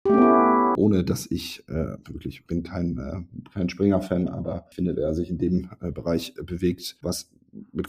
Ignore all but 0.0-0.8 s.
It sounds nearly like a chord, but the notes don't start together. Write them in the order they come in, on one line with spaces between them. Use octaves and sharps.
G4 A3 C#4 B3 E4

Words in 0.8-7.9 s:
ohne dass ich äh, wirklich bin kein äh, kein Springer-Fan, aber finde, wer sich in dem äh, Bereich bewegt, was mit